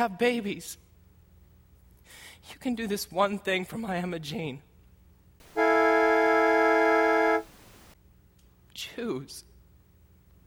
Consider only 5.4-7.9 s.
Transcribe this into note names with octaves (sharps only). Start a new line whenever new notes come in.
E4 A4 F5 G#5